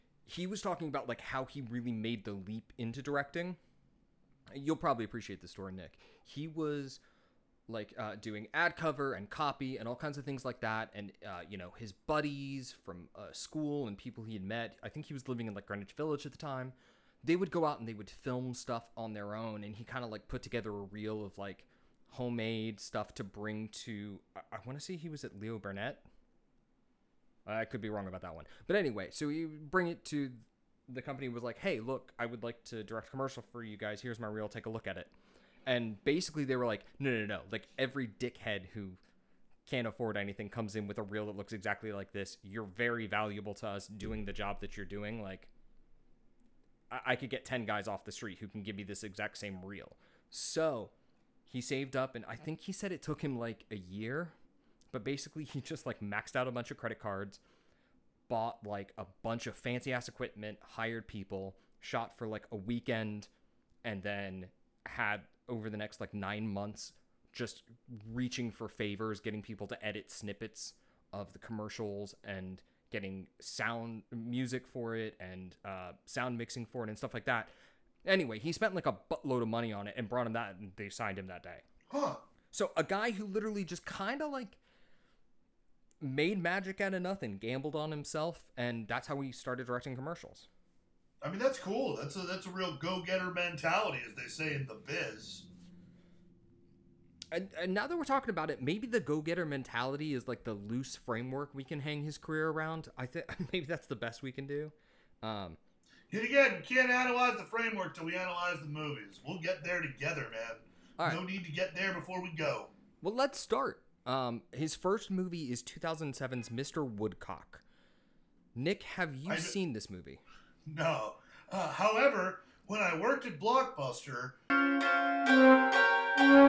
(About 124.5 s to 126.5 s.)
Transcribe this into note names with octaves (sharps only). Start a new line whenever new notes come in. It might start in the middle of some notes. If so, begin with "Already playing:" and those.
Already playing: C#4 F4 C5
C#4 F4 C5
C4 G4 A#4 C#5 G5
G4 A#4 C#5 G5
C#4 G4 A#4 C#5 G5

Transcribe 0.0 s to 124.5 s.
he was talking about like how he really made the leap into directing You'll probably appreciate the story, Nick. He was like uh, doing ad cover and copy and all kinds of things like that. And uh, you know, his buddies from uh, school and people he had met. I think he was living in like Greenwich Village at the time. They would go out and they would film stuff on their own, and he kind of like put together a reel of like homemade stuff to bring to. I, I want to say he was at Leo Burnett. I could be wrong about that one, but anyway, so would bring it to the company was like, "Hey, look, I would like to direct commercial for you guys. Here's my reel. Take a look at it." And basically, they were like, "No, no, no! Like every dickhead who can't afford anything comes in with a reel that looks exactly like this. You're very valuable to us doing the job that you're doing. Like, I, I could get ten guys off the street who can give me this exact same reel." So he saved up, and I think he said it took him like a year, but basically, he just like maxed out a bunch of credit cards bought like a bunch of fancy ass equipment, hired people, shot for like a weekend, and then had over the next like nine months just reaching for favors, getting people to edit snippets of the commercials and getting sound music for it and uh, sound mixing for it and stuff like that. Anyway, he spent like a buttload of money on it and brought him that, and they signed him that day. Huh. So a guy who literally just kind of like made magic out of nothing, gambled on himself, and that's how he started directing commercials. I mean, that's cool. That's a that's a real go getter mentality, as they say in the biz. And, and now that we're talking about it, maybe the go getter mentality is like the loose framework we can hang his career around. I think maybe that's the best we can do. Um, Yet again, can't analyze the framework till we analyze the movies. We'll get there together, man. Right. No need to get there before we go. well, let's start. Um, his first movie is 2007's Mr. Woodcock. Nick, have you I d- seen this movie? No. Uh, however, when I worked at Blockbuster,